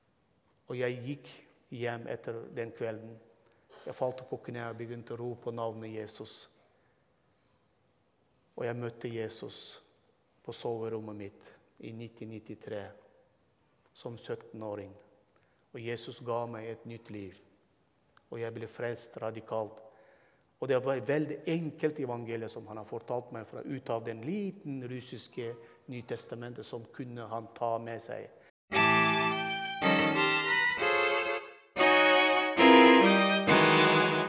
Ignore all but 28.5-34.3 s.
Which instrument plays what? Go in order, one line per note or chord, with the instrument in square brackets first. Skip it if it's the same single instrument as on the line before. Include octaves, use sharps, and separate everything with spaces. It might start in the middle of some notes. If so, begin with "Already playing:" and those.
[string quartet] A2 E3 G4 G#5 A5 D6
G5 G6
D#3 F3 G3 C#4 D#4 A4
G4 A5 C6 F6 A#6
B4 A#5
F4 G#4 A4 C5 C#5
D#4 F#4 C#5 D#5 F#5 G#5
C4 E4 F4 G#4 A#4 B4
G3 G4 D#5
D#3 E3 F#3 G#3